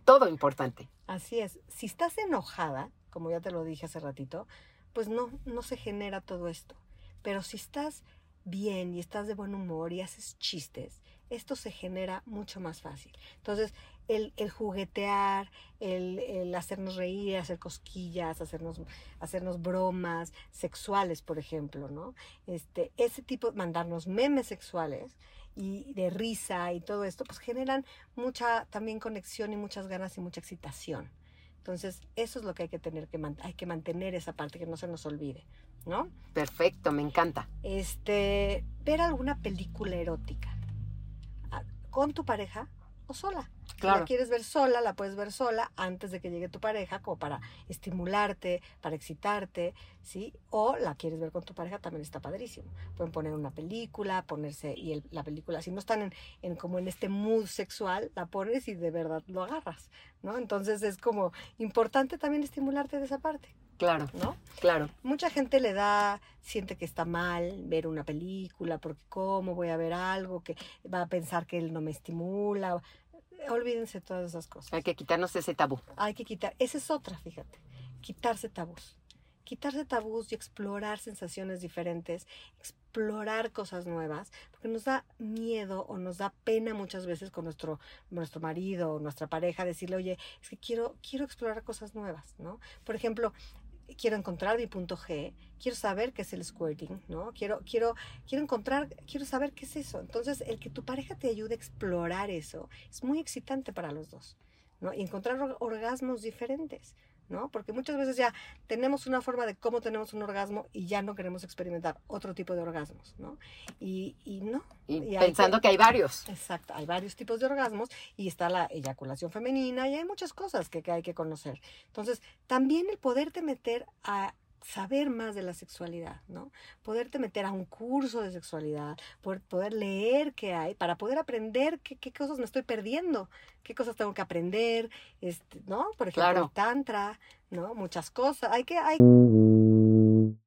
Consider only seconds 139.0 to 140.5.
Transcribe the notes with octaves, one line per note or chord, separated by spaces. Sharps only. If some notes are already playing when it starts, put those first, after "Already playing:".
Already playing: B2
A2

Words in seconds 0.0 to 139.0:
todo importante. Así es. Si estás enojada, como ya te lo dije hace ratito, pues no, no se genera todo esto. Pero si estás bien y estás de buen humor y haces chistes, esto se genera mucho más fácil. Entonces, el, el juguetear, el, hacernos reír, hacer cosquillas, hacernos, hacernos bromas sexuales, por ejemplo, ¿no? Este, ese tipo, mandarnos memes sexuales y de risa y todo esto, pues generan mucha también conexión y muchas ganas y mucha excitación. Entonces, eso es lo que hay que tener que hay que mantener esa parte que no se nos olvide, ¿no? Perfecto, me encanta. Este, ver alguna película erótica ah, con tu pareja o sola. Si la quieres ver sola, la puedes ver sola antes de que llegue tu pareja, como para estimularte, para excitarte, ¿sí? O la quieres ver con tu pareja, también está padrísimo. Pueden poner una película, ponerse, y el- la película, si no están en, en como en este mood sexual, la pones y de verdad lo agarras, ¿no? Entonces es como importante también estimularte de esa parte, Claro, ¿no? claro. Mucha gente le da, siente que está mal ver una película, porque cómo voy a ver algo que va a pensar que él no me estimula. Olvídense todas esas cosas. Hay que quitarnos ese tabú. Hay que quitar, esa es otra, fíjate, quitarse tabús. Quitarse tabús y explorar sensaciones diferentes, explorar cosas nuevas, porque nos da miedo o nos da pena muchas veces con nuestro, nuestro marido o nuestra pareja decirle, oye, es que quiero, quiero explorar cosas nuevas, ¿no? Por ejemplo, quiero encontrar mi punto G, quiero saber qué es el squirting, ¿no? Quiero, quiero, quiero encontrar, quiero saber qué es eso. Entonces, el que tu pareja te ayude a explorar eso es muy excitante para los dos. ¿no? Y encontrar orgasmos diferentes. ¿No? Porque muchas veces ya tenemos una forma de cómo tenemos un orgasmo y ya no queremos experimentar otro tipo de orgasmos, ¿no? Y, y no. Y, pensando que, hay varios. Exacto, hay varios tipos de orgasmos y está la eyaculación femenina y hay muchas cosas que, que hay que conocer. Entonces, también el poderte meter a saber más de la sexualidad, ¿no? Poderte meter a un curso de sexualidad, poder, poder leer qué hay, para poder aprender qué, qué, cosas me estoy perdiendo, qué cosas tengo que aprender, este, ¿no? Por ejemplo, el tantra, ¿no? Muchas cosas. Hay que, hay